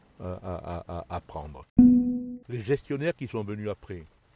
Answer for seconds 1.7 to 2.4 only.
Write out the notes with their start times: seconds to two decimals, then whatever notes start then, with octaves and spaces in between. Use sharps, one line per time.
1.79 B3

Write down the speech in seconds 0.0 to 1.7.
à, à, à, prendre.